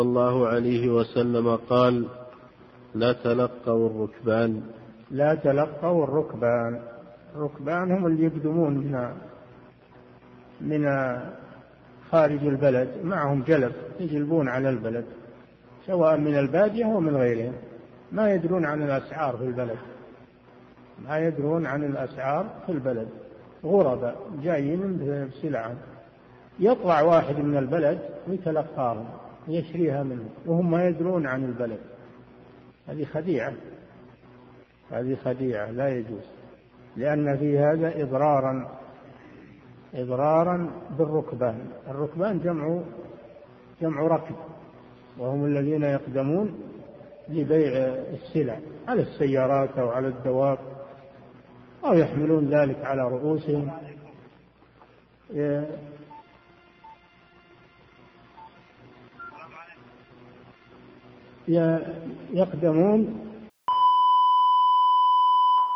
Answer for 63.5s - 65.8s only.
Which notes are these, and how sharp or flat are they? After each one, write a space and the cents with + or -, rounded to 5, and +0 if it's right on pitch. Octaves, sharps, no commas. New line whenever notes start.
B5 +20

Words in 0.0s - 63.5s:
الله عليه وسلم قال لا تلقوا الركبان. لا تلقوا الركبان. الركبان هم اللي يقدمون من من خارج البلد معهم جلب يجلبون على البلد سواء من البادية أو من غيرهم ما يدرون عن الأسعار في البلد. ما يدرون عن الأسعار في البلد. غرباء جايين بسلعة. يطلع واحد من البلد ويتلقاهم يشريها منه وهم ما يدرون عن البلد. هذه خديعة. هذه خديعة لا يجوز. لأن في هذا إضرارا إضرارا بالركبان. الركبان جمع جمع ركب وهم الذين يقدمون لبيع السلع على السيارات أو على الدواب أو يحملون ذلك على رؤوسهم. يقدمون